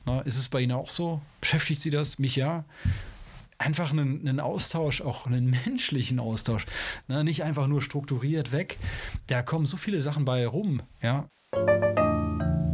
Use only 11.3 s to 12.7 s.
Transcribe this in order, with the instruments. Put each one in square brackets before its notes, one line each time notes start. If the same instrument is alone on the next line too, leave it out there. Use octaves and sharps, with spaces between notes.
[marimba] G#2 F3 A3 D4 F4 [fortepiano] C#5
[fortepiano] D5
D5
[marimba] E2 C#3 E3 A3 D4 [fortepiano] D#5
[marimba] D#2 C#3 E3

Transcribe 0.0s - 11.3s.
Na, ist es bei Ihnen auch so? Beschäftigt Sie das? Mich ja einfach einen, einen, Austausch, auch einen menschlichen Austausch. Ne? Nicht einfach nur strukturiert weg. Da kommen so viele Sachen bei rum, ja.